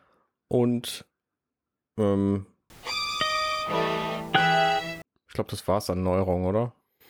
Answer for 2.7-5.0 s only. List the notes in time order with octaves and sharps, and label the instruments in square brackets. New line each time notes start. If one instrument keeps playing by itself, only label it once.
[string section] D6 D#6
[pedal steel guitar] D#5
[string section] E3 G3 A3
[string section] E3 E5 [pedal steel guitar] G#4 G5 F#6